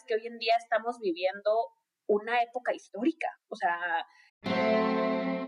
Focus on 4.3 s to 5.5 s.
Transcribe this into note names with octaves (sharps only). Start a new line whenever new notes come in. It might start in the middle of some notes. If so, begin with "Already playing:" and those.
F#3 A3 C4 C5